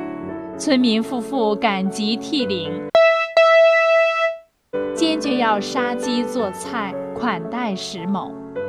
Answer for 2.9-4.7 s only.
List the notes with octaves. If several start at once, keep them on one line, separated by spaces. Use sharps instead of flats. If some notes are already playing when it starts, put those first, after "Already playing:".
E5
E5